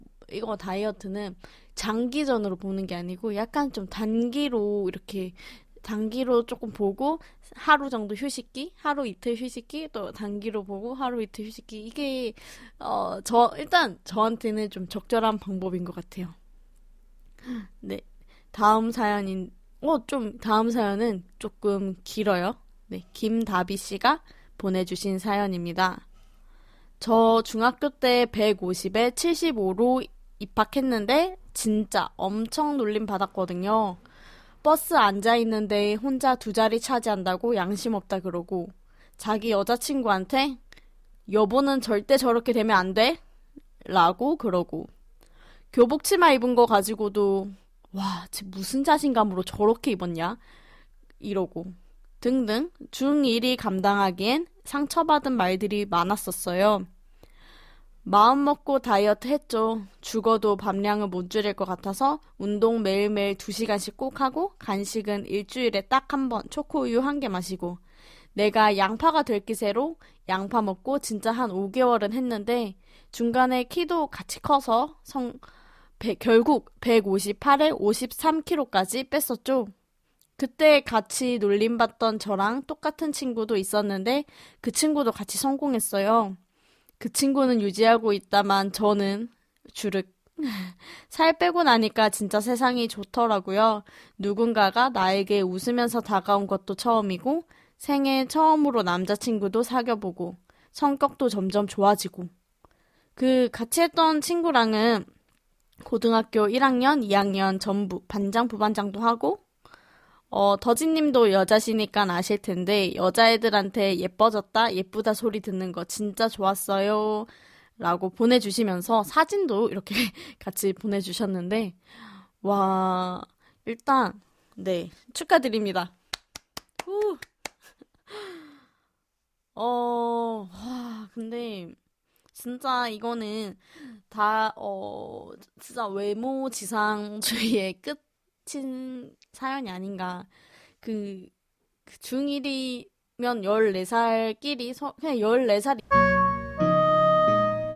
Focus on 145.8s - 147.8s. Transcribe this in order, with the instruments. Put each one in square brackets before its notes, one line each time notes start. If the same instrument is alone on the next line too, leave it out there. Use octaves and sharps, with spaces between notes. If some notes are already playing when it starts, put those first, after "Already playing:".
[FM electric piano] C#2 B2 F#3 A#3 [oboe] C#5
[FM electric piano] C#3 F3 B3 D#4 [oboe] D#5
[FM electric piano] A#2 G#3 D#4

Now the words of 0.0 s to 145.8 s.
이거 다이어트는 장기전으로 보는 게 아니고 약간 좀 단기로 이렇게 단기로 조금 보고 하루 정도 휴식기, 하루 이틀 휴식기, 또 단기로 보고 하루 이틀 휴식기 이게 어저 일단 저한테는 좀 적절한 방법인 것 같아요. 네, 다음 사연인 어좀 다음 사연은 조금 길어요. 네, 김다비 씨가 보내 주신 사연입니다. 저 중학교 때 150에 75로 입학했는데 진짜 엄청 놀림 받았거든요. 버스 앉아 있는데 혼자 두 자리 차지한다고 양심 없다 그러고 자기 여자친구한테 여보는 절대 저렇게 되면 안 돼? 라고 그러고 교복 치마 입은 거 가지고도 와, 쟤 무슨 자신감으로 저렇게 입었냐? 이러고 등등 중1이 감당하기엔 상처받은 말들이 많았었어요. 마음 먹고 다이어트 했죠. 죽어도 밥량을 못 줄일 것 같아서 운동 매일매일 2시간씩 꼭 하고 간식은 일주일에 딱한번 초코우유 한개 마시고 내가 양파가 될 기세로 양파 먹고 진짜 한 5개월은 했는데 중간에 키도 같이 커서 성 배- 결국 158에 53kg까지 뺐었죠. 그때 같이 놀림받던 저랑 똑같은 친구도 있었는데 그 친구도 같이 성공했어요. 그 친구는 유지하고 있다만 저는 주륵. 살 빼고 나니까 진짜 세상이 좋더라고요. 누군가가 나에게 웃으면서 다가온 것도 처음이고 생애 처음으로 남자친구도 사귀어보고 성격도 점점 좋아지고 그 같이 했던 친구랑은 고등학교 1학년, 2학년 전부 반장, 부반장도 하고 어, 더진님도 여자시니까 아실 텐데, 여자애들한테 예뻐졌다, 예쁘다 소리 듣는 거 진짜 좋았어요. 라고 보내주시면서 사진도 이렇게 같이 보내주셨는데, 와, 일단, 네, 축하드립니다. 후. 어, 와, 근데, 진짜 이거는 다, 어, 진짜 외모 지상주의의 끝인 사연이 아닌가. 그, 그 중1이면 14살끼리, 서, 그냥 14살